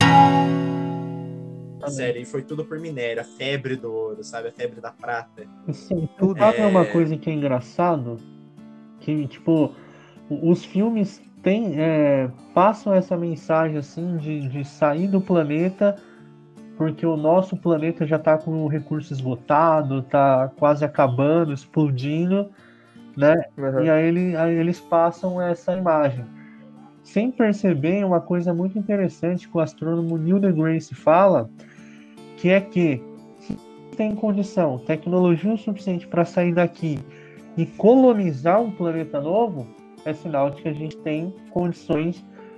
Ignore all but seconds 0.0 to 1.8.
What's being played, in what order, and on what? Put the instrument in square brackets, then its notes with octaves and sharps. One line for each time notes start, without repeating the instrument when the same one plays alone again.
[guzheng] B2 E3 C#4 A#5 B5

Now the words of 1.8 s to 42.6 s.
Sério, e foi tudo por minério, a febre do ouro, sabe? A febre da prata. Sim, tudo. Sabe é... uma coisa que é engraçado? Que, tipo, os filmes têm, é, passam essa mensagem, assim, de, de sair do planeta porque o nosso planeta já está com o recurso esgotado, está quase acabando, explodindo, né? Uhum. E aí, ele, aí, eles passam essa imagem. Sem perceber, uma coisa muito interessante que o astrônomo Neil deGrasse fala, que é que se tem condição, tecnologia o suficiente para sair daqui e colonizar um planeta novo, é sinal de que a gente tem condições